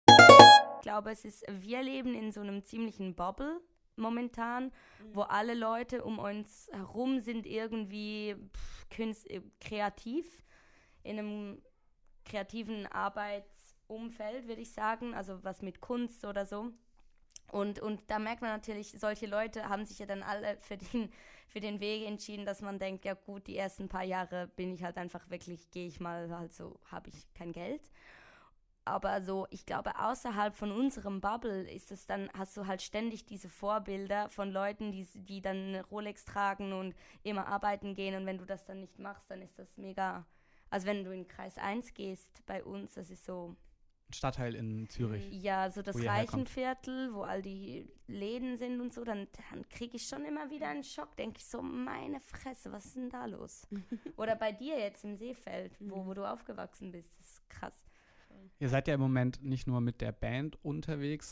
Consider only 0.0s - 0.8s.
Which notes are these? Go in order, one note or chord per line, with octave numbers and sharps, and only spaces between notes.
G#5
F5
C#5
G#5